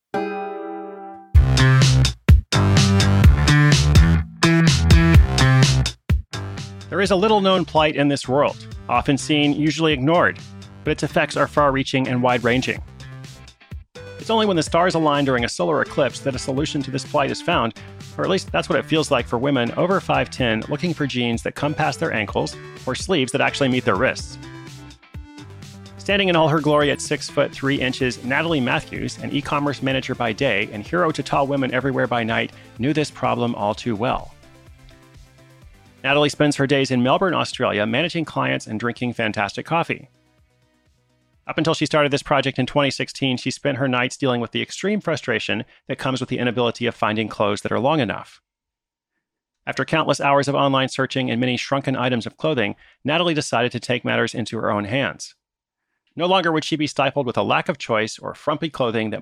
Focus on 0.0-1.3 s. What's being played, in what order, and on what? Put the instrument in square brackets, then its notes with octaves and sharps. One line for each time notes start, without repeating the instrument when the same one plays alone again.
[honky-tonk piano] G3 E4 [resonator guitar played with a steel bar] G#4 [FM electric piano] G5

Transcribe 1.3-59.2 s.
There is a little known plight in this world, often seen, usually ignored, but its effects are far reaching and wide ranging. Only when the stars align during a solar eclipse that a solution to this plight is found, or at least that's what it feels like for women over 5'10 looking for jeans that come past their ankles or sleeves that actually meet their wrists. Standing in all her glory at 6 foot 3 inches, Natalie Matthews, an e commerce manager by day and hero to tall women everywhere by night, knew this problem all too well. Natalie spends her days in Melbourne, Australia, managing clients and drinking fantastic coffee. Up until she started this project in 2016, she spent her nights dealing with the extreme frustration that comes with the inability of finding clothes that are long enough. After countless hours of online searching and many shrunken items of clothing, Natalie decided to take matters into her own hands. No longer would she be stifled with a lack of choice or frumpy clothing that